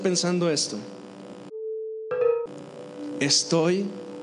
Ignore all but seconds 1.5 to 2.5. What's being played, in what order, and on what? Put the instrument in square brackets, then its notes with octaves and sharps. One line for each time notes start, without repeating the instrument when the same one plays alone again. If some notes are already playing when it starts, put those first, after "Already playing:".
Already playing: [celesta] A4
B4
A#4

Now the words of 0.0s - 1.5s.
pensando esto.